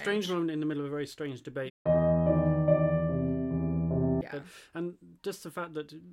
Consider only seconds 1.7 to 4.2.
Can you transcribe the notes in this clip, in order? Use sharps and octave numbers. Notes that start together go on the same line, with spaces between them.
E2 D#5
D#3 D5
E2 D5
C3
E2
C3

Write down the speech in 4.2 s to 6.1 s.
Yeah. But, and just the fact that